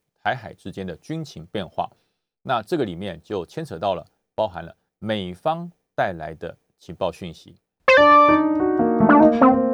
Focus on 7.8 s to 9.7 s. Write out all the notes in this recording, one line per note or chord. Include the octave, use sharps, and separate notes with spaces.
C5
D4 D5
D#4
F#4
A#3
A3
D4
A#3 D#4
C4
C4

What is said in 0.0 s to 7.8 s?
台海之间的军情变化。那这个里面就牵扯到了包含了美方带来的情报讯息，